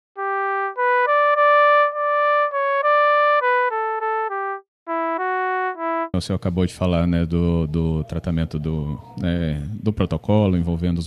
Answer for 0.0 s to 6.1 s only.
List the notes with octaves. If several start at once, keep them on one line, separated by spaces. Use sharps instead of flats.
G4
B4
D5
D5
D5
C#5
D5
B4
A4
A4
G4
E4
F#4
E4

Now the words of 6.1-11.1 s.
O senhor acabou de falar, né, do, do tratamento do, né, do protocolo envolvendo os